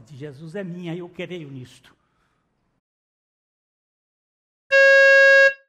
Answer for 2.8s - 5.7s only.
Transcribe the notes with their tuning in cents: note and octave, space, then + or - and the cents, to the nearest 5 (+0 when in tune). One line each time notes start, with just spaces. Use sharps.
C#5 -25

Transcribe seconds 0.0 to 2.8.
de Jesus é minha, eu creio nisto.